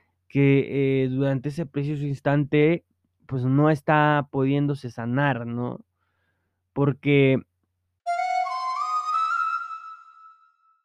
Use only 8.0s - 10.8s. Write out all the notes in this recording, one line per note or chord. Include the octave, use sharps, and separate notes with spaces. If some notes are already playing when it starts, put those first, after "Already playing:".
F5
F#5
C#6
C6
D6
D#6
E6
F6
E6